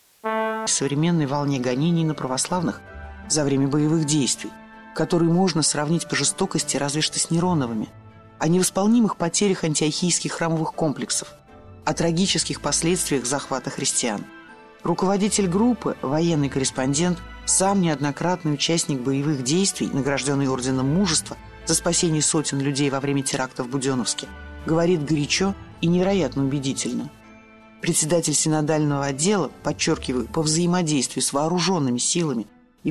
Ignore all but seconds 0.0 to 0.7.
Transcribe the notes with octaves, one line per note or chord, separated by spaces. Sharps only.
A3